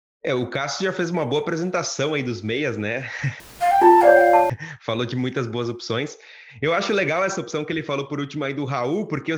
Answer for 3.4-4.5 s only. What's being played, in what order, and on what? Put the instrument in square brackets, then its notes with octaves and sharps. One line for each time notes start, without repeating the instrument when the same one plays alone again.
[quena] F5
G5
[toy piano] F4 [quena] A5
[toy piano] D5 [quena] F5
[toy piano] C#5
[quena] G5
F5
[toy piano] A5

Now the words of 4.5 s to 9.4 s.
falou de muitas boas opções. Eu acho legal essa opção que ele falou por último aí do Raul, porque eu